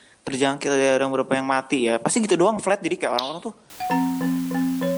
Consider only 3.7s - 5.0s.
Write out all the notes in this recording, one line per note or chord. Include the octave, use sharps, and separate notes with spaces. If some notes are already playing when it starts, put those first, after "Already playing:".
F#5
F3 C4 A#5
F3 C4
F3 C4
F3 C#5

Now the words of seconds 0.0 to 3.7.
terjangkit ada yang berapa yang mati ya pasti gitu doang flat jadi kayak orang-orang tuh